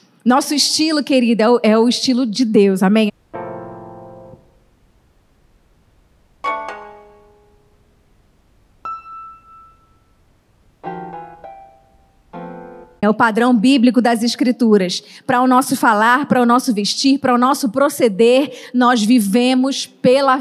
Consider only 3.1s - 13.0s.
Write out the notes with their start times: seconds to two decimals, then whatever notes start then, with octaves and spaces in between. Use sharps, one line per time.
3.34 A2 C3 F3 A#3 C4 A4
6.44 A3 D4 C#6
6.68 G#3
8.85 E6
10.84 D#3 F3 F#4 G4
11.13 E3 F4
11.44 E5 G5
12.33 F3 A3 B3 C4